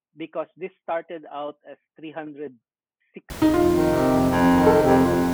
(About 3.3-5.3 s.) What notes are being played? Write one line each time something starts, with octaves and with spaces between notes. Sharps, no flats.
D#4
F2 F4
D#3
C3
F2
F2
D#3
C3 A4
F2 G4
F2 F4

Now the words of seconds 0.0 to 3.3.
because this started out as 360